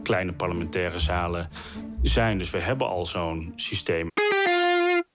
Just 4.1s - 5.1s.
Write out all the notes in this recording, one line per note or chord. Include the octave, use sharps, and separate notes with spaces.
G#4
G4
F4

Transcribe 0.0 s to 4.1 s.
kleine parlementaire zalen zijn. Dus we hebben al zo'n systeem.